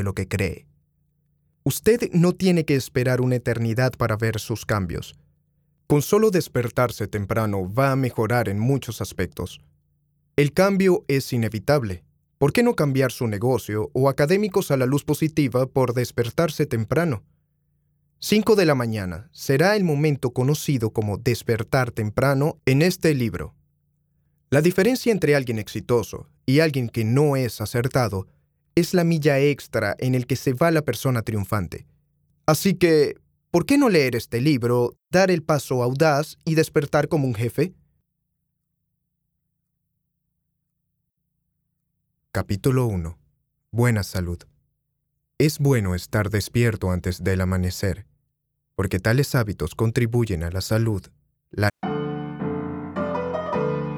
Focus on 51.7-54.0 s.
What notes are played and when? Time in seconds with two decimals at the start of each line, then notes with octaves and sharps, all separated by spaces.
51.83 D2 D3 F3 F#5
52.39 F#1 F2 D3 F3
52.96 F1 F2 F3 D5
53.14 B4
53.34 D#5
53.46 D5
53.52 D2 D3 F3 B4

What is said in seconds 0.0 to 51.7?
lo que cree. Usted no tiene que esperar una eternidad para ver sus cambios. Con solo despertarse temprano va a mejorar en muchos aspectos. El cambio es inevitable. ¿Por qué no cambiar su negocio o académicos a la luz positiva por despertarse temprano? 5 de la mañana será el momento conocido como despertar temprano en este libro. La diferencia entre alguien exitoso y alguien que no es acertado es la milla extra en el que se va la persona triunfante. Así que, ¿por qué no leer este libro, dar el paso audaz y despertar como un jefe? Capítulo 1. Buena salud. Es bueno estar despierto antes del amanecer, porque tales hábitos contribuyen a la salud, la